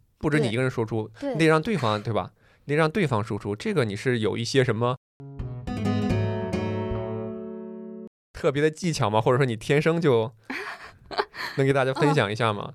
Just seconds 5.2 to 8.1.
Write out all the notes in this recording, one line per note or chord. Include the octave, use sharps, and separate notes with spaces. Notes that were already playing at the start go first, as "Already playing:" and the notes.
Already playing: C#3
B2
G#2 B3
A3
G#3 B3
B3
G#2 F#3 A3
F#2
G#2 F#3 A3
G#2
A2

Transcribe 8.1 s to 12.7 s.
特别的技巧吗？或者说你天生就能给大家分享一下吗？